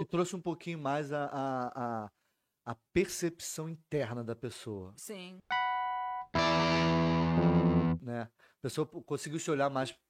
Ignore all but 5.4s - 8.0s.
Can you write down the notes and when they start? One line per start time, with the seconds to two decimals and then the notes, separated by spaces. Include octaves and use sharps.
5.51 F#5 B5
6.35 E2 E4 D5
7.37 F2